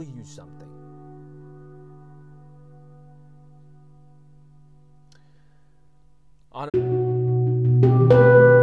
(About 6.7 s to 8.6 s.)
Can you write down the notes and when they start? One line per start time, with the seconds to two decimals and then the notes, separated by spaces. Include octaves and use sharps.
6.74 B2 F#4
6.92 D#4
7.10 B2
7.28 B2
7.47 D#4
7.65 B2
7.83 C4 G4
8.00 D#3
8.10 B4
8.19 A3
8.36 A3